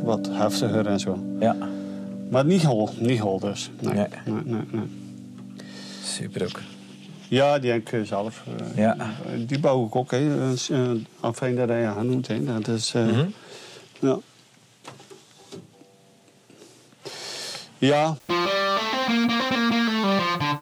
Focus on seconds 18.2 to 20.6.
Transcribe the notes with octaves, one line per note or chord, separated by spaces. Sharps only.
F3
G3
A3
C4
A#3
A#3
C4
C4
A#3
A#3
A3
G3
F3
D3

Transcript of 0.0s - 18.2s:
wat heftiger en zo. Ja. Maar niet hol, niet hol dus. Nee. Nee. Nee, nee, nee. Super ook. Ja, die heb ik zelf. eh, Ja. Die bouw ik ook, hè. Uh, Afijn dat hij genoemd, hè. Dat is... eh, Mhm. Ja. Ja,